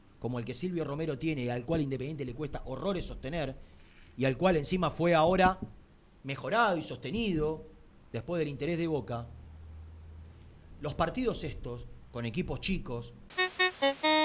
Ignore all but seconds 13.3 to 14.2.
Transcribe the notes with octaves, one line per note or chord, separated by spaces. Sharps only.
F#4
F#4
C#4
D#4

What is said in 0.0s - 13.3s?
como el que Silvio Romero tiene y al cual Independiente le cuesta horrores sostener, y al cual encima fue ahora mejorado y sostenido después del interés de Boca, los partidos estos, con equipos chicos,